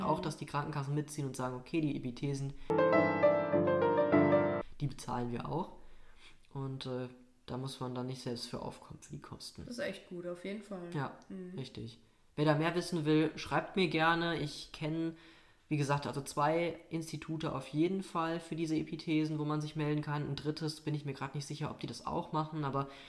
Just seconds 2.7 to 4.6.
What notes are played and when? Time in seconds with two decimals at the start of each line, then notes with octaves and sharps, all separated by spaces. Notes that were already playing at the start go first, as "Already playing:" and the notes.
Already playing: G2 E3 A4 A#4
2.78 C5
2.93 G2 E3 E5
3.23 D5
3.52 G2 D3 F3 D5
3.67 C5
3.82 A#4
3.97 D5
4.12 G2 D3 F3 E5
4.32 D5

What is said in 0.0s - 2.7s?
mhm. auch, dass die Krankenkassen mitziehen und sagen, okay, die Epithesen,